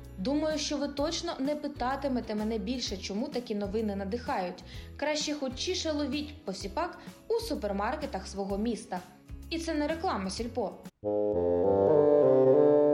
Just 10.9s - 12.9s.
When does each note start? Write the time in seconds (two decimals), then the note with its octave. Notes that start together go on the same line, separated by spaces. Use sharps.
11.04 G#2
11.34 F2
11.64 G2
11.88 D#3
11.94 D3
12.23 C3
12.45 C3
12.54 D3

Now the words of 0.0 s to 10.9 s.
Думаю, що ви точно не питатимете мене більше, чому такі новини надихають. Краще хочіше ловіть посіпак у супермаркетах свого міста. І це не реклама сільпо,